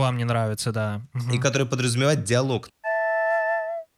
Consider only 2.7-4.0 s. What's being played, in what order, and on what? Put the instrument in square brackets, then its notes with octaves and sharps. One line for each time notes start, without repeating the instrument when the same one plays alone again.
[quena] E5 [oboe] A5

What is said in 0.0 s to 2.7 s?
вам не нравится, да. И которая подразумевает диалог